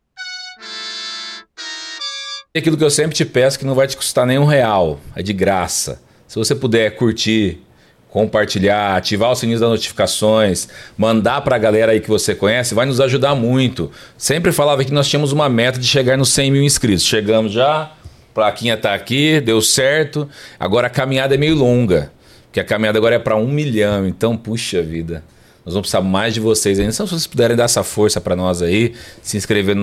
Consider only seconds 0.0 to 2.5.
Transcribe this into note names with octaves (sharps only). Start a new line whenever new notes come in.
F#5
G3 A3 E4 F4 A4
D#4 E4 F#4 A#4
C#5 D6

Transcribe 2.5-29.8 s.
aquilo que eu sempre te peço, que não vai te custar nenhum real, é de graça. Se você puder curtir, compartilhar, ativar o sininho das notificações, mandar para a galera aí que você conhece, vai nos ajudar muito. Sempre falava que nós tínhamos uma meta de chegar nos 100 mil inscritos. Chegamos já, plaquinha está aqui, deu certo. Agora a caminhada é meio longa, porque a caminhada agora é para um milhão. Então, puxa vida. Nós vamos precisar mais de vocês ainda. Então, se vocês puderem dar essa força para nós aí, se inscrever no